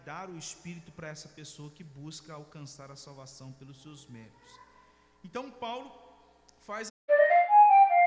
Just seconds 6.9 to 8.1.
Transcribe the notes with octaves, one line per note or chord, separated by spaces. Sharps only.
D5
D#5
F5
G#5
G5
F5